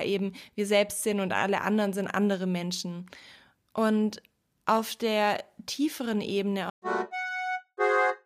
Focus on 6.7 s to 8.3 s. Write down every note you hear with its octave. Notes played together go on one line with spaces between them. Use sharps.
A#2 G3 A3 F#4
F#5
F#4 G#4 C5